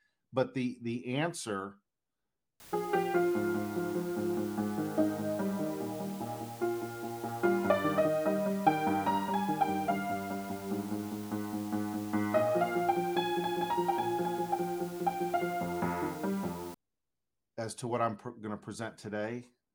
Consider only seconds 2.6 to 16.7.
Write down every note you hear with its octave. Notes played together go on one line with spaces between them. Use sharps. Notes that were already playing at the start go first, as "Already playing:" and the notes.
F3 G#4
F3 G4
F3 F4
G#2
G#2
F3
F3
G#2
G#2
G#2
D#3
G#2 D#4
G#2
G3
D#3
A#2
G3
A#2
A#2
A#2 F4
A#2
A#2
A#2
G3 F4
G2
D5
D#3
D#5
D#3
G3 D#5
G3
D#3 G5
G2
G3 A#5
G3
G#5
D#3
G5
G2
G3 F5
G2
G3
G2
G#2
G#2
G#2
G#2
G#2
G#2
G#2
G#2
A#2 D#5
F3
F5
F3
G5
F3
F3 G#5
F3
G#5
F3 G#5
A#5
F3
G5
A#2 G#5
F3
G#5
F3
G5
F3
F3
F3
G5
F3
F5
F3
F2
F2
D#3
G3
F2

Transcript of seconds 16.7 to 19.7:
as to what I'm pr- going to present today,